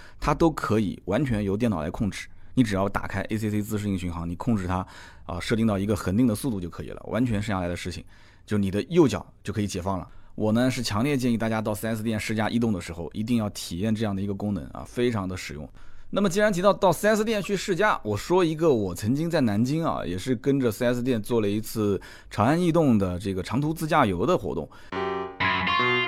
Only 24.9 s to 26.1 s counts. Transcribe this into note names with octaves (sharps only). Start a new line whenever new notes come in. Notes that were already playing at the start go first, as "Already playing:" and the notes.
F#2 G4
F#2 B5 C6 G#6
F4 C6 C#6
B2